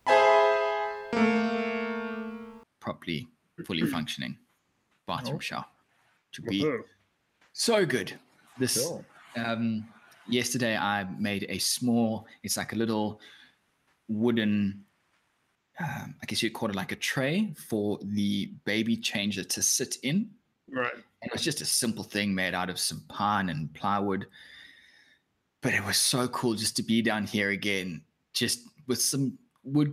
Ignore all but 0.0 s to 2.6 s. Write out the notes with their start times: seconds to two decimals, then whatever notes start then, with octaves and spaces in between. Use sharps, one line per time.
0.07 G#4 C5 E5 G#5 A5 B5
1.13 A3 A#3